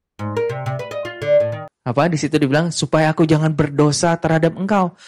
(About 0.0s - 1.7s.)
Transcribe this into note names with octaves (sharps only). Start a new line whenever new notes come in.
G#2
A#4
C3
C3
B4
D#5
F4
D3
A2
D#3